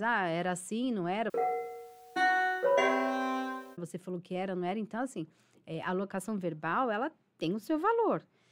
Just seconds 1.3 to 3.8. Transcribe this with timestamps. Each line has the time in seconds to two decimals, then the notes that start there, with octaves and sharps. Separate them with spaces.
1.34 A#4 F#5
2.16 E4 F#4
2.63 B4 C#5 B5
2.77 C4 G4 D5 E5